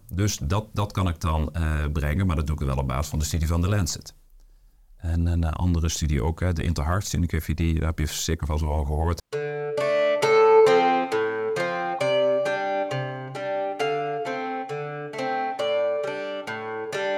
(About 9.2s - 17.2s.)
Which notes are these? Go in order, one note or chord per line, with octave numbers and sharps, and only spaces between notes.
D3
A3 D4
A2 A4
F3 C4
A2
F3 C4
C3 D5
G3 D4
C3
G3 D4
D3 F5
A3 C4
D3
A3
C4
A2 D5
G3 D4
A2
G3 D4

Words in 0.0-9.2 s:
Dus dat, dat kan ik dan uh, brengen, maar dat doe ik wel op basis van de studie van de Lancet. En een andere studie ook, hè, de Interheart-studie, daar heb je zeker wel gehoord.